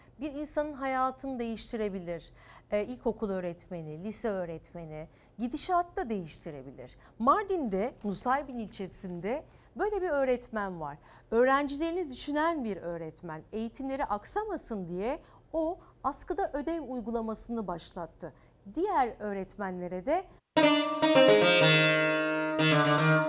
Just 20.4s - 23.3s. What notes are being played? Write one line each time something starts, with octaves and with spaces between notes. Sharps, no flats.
D#4
D4
D#4
C4
G#3
F3
D#3
D#3
D3
D3
D#3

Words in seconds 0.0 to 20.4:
bir insanın hayatını değiştirebilir. Ee, ilkokul öğretmeni, lise öğretmeni gidişat da değiştirebilir. Mardin'de Nusaybin ilçesinde böyle bir öğretmen var. Öğrencilerini düşünen bir öğretmen. Eğitimleri aksamasın diye o askıda ödev uygulamasını başlattı. Diğer öğretmenlere de